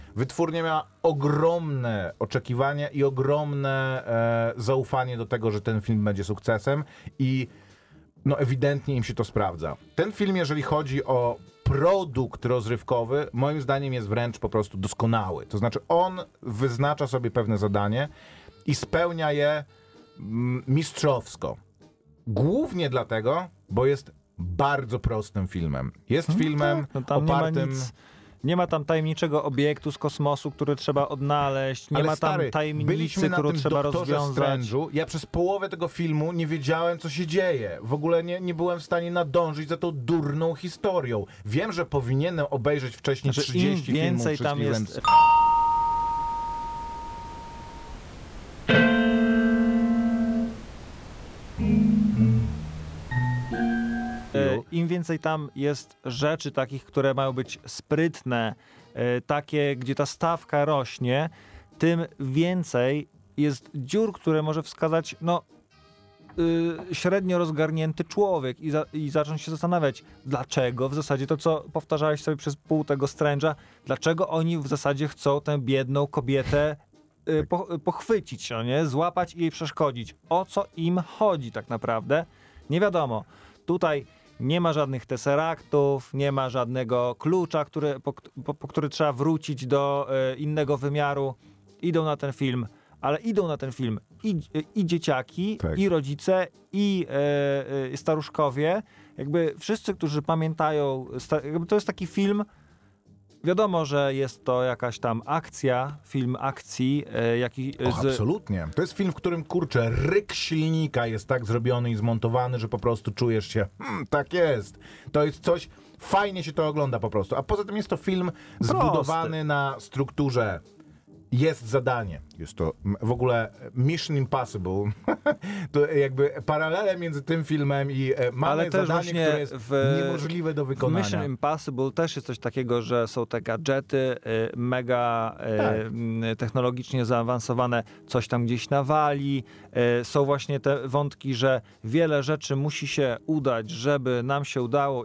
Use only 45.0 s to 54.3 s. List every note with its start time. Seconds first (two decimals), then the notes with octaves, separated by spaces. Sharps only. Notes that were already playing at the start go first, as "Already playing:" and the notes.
45.05 A#5 D#6
48.69 A3 A#3 C5
51.58 D#2 G#3 A#3
52.13 A#2 A3
52.37 D#2
53.11 B2 A5 A#6
53.51 A#3 F4 F#5 G6 G#6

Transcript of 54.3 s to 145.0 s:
e, im więcej tam jest rzeczy takich, które mają być sprytne, e, takie, gdzie ta stawka rośnie, tym więcej jest dziur, które może wskazać, no y, średnio rozgarnięty człowiek i, za, i zacząć się zastanawiać, dlaczego w zasadzie to, co powtarzałeś sobie przez pół tego Strange'a, dlaczego oni w zasadzie chcą tę biedną kobietę y, po, pochwycić, no nie? złapać i jej przeszkodzić. O co im chodzi tak naprawdę? Nie wiadomo. Tutaj nie ma żadnych teseraktów, nie ma żadnego klucza, który, po, po, po który trzeba wrócić do e, innego wymiaru. Idą na ten film, ale idą na ten film i, i dzieciaki, Tak. i rodzice, i e, e, staruszkowie. Jakby wszyscy, którzy pamiętają, to jest taki film, Wiadomo, że jest to jakaś tam akcja, film akcji, e, jaki Och, z, absolutnie. To jest film, w którym, kurczę, ryk silnika jest tak zrobiony i zmontowany, że po prostu czujesz się, hmm, tak jest. To jest coś, fajnie się to ogląda po prostu. A poza tym jest to film zbudowany na strukturze jest zadanie. Jest to w ogóle Mission Impossible. to jakby paralele między tym filmem i e, mamy Ale też zadanie, które jest w- niemożliwe do W wykonania. Mission Impossible też jest coś takiego, że są te gadżety y, mega y, Tak. technologicznie zaawansowane, coś tam gdzieś nawali. Y, są właśnie te wątki, że wiele rzeczy musi się udać, żeby nam się udało